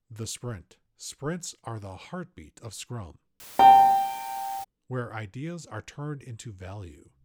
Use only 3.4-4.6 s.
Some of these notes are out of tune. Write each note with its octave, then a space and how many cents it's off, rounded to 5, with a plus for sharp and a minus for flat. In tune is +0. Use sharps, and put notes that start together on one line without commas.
G5 +0 A#5 -45